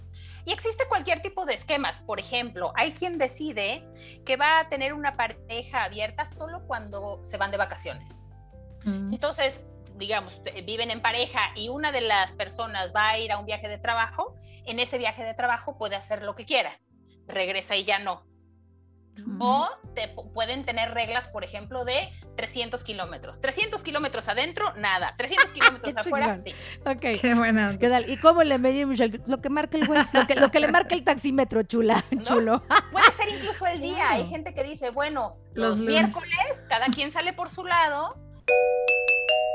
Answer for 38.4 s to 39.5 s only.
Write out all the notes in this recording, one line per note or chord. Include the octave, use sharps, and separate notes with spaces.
B4 D5 F#5 D#7
B4 E7
E7
D#5 F#5 F7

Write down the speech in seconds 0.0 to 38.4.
Y existe cualquier tipo de esquemas. Por ejemplo, hay quien decide que va a tener una pareja abierta solo cuando se van de vacaciones. Mm. Entonces, digamos, viven en pareja y una de las personas va a ir a un viaje de trabajo, en ese viaje de trabajo puede hacer lo que quiera. Regresa y ya no. O te pueden tener reglas, por ejemplo, de 300 kilómetros. 300 kilómetros adentro, nada. 300 kilómetros afuera, sí. Ok. Qué buena. ¿Qué tal? ¿Y cómo le medimos lo que marca el juez? Lo que, le marca el taxímetro, chula, chulo. Puede ser incluso el día. Hay gente que dice, bueno, los, miércoles cada quien sale por su lado